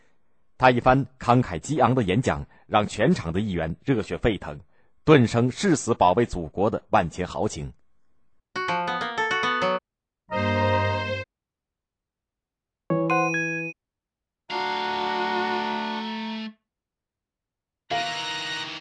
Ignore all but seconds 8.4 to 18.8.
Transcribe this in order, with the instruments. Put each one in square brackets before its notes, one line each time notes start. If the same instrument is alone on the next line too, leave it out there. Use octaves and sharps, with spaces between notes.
[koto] F#4
F3
B3
A#3
A4
F#4
B3
F#3
[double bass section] G2 A#3 [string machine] C5 [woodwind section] D#5 A#5
[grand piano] E3 [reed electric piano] C#5
[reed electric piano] C5 F#5 C6 [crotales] D#7
[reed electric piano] G#6
[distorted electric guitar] A3 F5 [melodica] D4 [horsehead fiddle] F#4 [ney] A#5
[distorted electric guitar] D#3 E3 [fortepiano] F5 [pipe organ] A#5 F#6 A#6